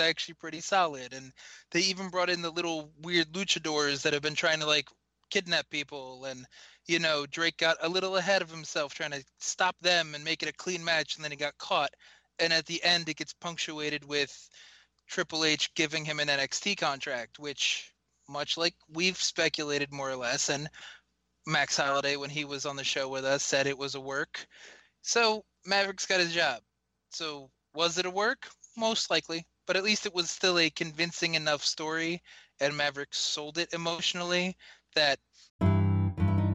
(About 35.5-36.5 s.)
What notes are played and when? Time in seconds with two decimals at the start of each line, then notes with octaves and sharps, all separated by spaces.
35.61 G2 E3 E4
36.18 G2 E3
36.28 E4
36.38 D#4